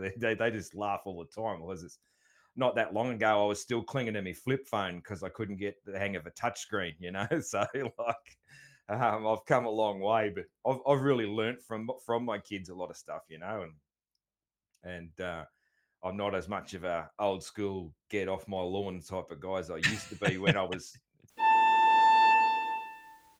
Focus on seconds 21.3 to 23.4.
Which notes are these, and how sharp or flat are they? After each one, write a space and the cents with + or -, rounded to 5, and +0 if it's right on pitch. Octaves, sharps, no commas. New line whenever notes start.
A5 +15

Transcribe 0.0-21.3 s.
They, they, they just laugh all the time because it's not that long ago. I was still clinging to my flip phone because I couldn't get the hang of a touchscreen, you know. So like, um, I've come a long way, but I've I've really learned from from my kids a lot of stuff, you know, and and uh, I'm not as much of a old school get off my lawn type of guy as I used to be when I was,